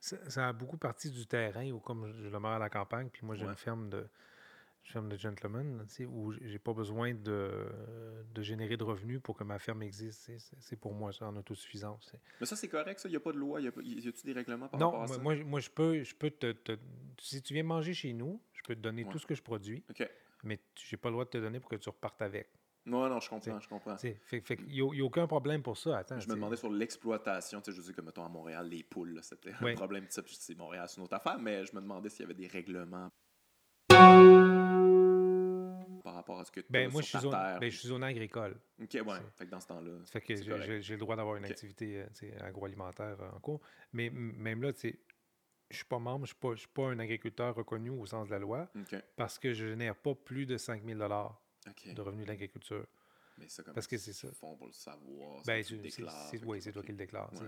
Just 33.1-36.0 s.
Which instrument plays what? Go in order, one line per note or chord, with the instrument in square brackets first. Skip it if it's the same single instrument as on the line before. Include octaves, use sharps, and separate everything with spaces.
[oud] F#3 F#4